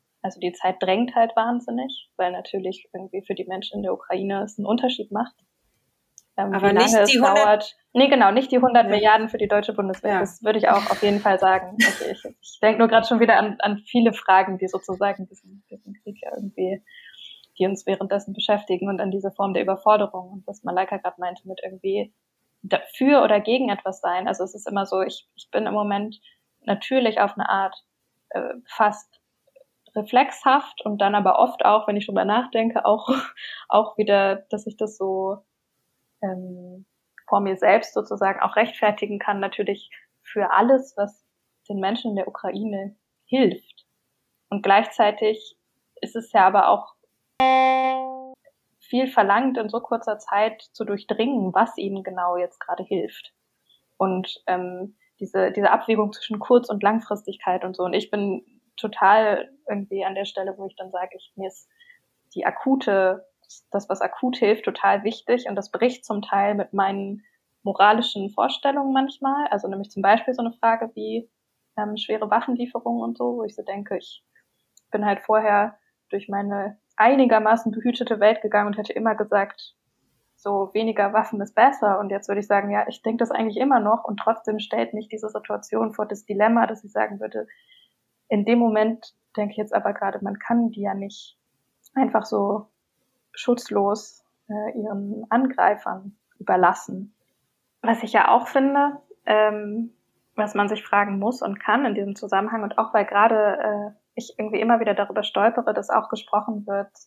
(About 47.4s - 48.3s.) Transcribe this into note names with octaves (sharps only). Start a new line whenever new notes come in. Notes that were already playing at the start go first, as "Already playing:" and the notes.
Already playing: C4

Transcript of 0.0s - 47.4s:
Also die Zeit drängt halt wahnsinnig, weil natürlich irgendwie für die Menschen in der Ukraine es einen Unterschied macht, ähm, Aber nicht die 100, dauert. Nee, genau, nicht die 100 ja. Milliarden für die deutsche Bundeswehr. Ja. Das würde ich auch auf jeden Fall sagen. Okay, ich, ich denke nur gerade schon wieder an, an viele Fragen, die sozusagen diesen, diesen Krieg ja irgendwie, die uns währenddessen beschäftigen und an diese Form der Überforderung und was Malaika gerade meinte mit irgendwie dafür oder gegen etwas sein. Also es ist immer so, ich, ich bin im Moment natürlich auf eine Art äh, fast reflexhaft und dann aber oft auch, wenn ich drüber nachdenke, auch, auch wieder, dass ich das so ähm, vor mir selbst sozusagen auch rechtfertigen kann, natürlich für alles, was den Menschen in der Ukraine hilft. Und gleichzeitig ist es ja aber auch